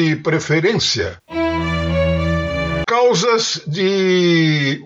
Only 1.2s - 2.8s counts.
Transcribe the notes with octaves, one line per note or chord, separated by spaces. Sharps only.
E2 E3 E4
D5
C#5
D5
D2 C#3 E3 D5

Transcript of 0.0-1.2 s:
e preferência,